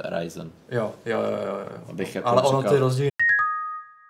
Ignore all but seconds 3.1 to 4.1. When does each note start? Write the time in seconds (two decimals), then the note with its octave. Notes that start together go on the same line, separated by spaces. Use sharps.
3.20 A#6
3.29 G#6
3.39 D#6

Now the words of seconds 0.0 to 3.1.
Ryzen. Jo, jo, jo, jo. jo. Abych jako Ale ono říkal, ty rozdíly